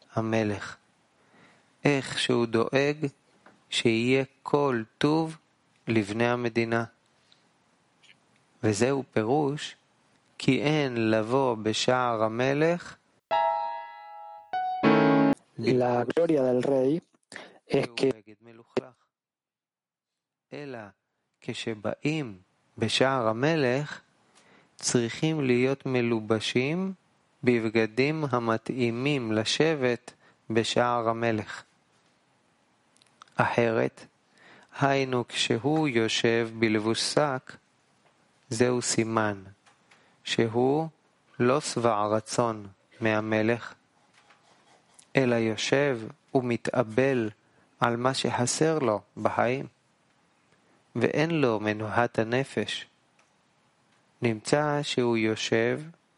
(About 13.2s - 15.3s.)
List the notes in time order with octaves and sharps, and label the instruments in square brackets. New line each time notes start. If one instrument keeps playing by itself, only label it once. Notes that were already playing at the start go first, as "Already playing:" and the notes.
[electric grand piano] E5 G#5 A#5
F#5
[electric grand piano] D#3 A3 E4 [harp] C#4